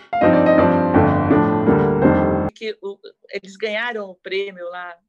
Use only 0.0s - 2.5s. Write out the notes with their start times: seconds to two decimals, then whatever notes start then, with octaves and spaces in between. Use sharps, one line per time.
0.13 F5
0.21 G2 F3 C4 D#4 D#5
0.33 D5
0.46 D#5
0.58 G2 F3 C4 D5
0.94 G1 F2 D3 A3
1.30 A2 F3 A3 D4
1.66 D2 D3 G3 A#3
2.02 F1 F2 D#3 G3 D4 C5